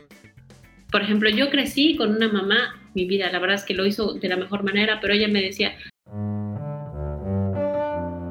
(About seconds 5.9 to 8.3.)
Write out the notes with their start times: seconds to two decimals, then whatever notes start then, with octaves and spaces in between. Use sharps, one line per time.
6.09 G#2
6.59 D3
6.91 D2
7.23 G2
7.57 D4
7.93 F2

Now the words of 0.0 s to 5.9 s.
Por ejemplo, yo crecí con una mamá mi vida. La verdad es que lo hizo de la mejor manera, pero ella me decía,